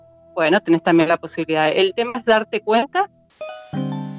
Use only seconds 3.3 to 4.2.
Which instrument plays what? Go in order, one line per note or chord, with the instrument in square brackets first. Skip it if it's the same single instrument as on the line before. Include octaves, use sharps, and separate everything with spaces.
[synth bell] D#5
F#5
D3 G3 C4 G5
A5